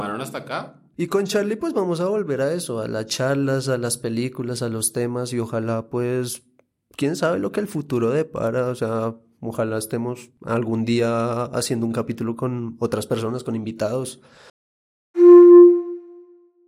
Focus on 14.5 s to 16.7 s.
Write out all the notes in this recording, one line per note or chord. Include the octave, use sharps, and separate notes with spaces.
F4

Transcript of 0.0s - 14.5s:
tomaron hasta acá, Y con Charlie pues vamos a volver a eso, a las charlas, a las películas, a los temas y ojalá pues, quién sabe lo que el futuro depara, o sea, ojalá estemos algún día haciendo un capítulo con otras personas, con invitados,